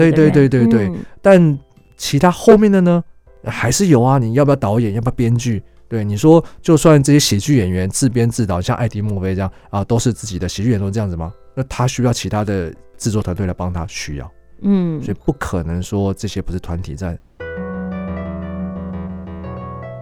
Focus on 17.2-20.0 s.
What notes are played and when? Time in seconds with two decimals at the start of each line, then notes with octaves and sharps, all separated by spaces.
17.40 E2 B4
17.56 F#3
17.73 E2
17.91 E2 D5
18.07 E2
18.16 E5
18.25 E2
18.41 F#3 D5
18.59 F#3
18.76 E2
18.93 E2
19.09 E2
19.27 E2
19.44 B2 C#5
19.56 E2 C#5
19.82 E5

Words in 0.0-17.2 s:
对对对对对。但其他后面的呢，还是有啊。你要不要导演？要不要编剧？对你说，就算这些喜剧演员自编自导，像艾迪·墨菲这样啊，都是自己的喜剧演员都这样子吗？那他需要其他的制作团队来帮他？需要，嗯，所以不可能说这些不是团体战。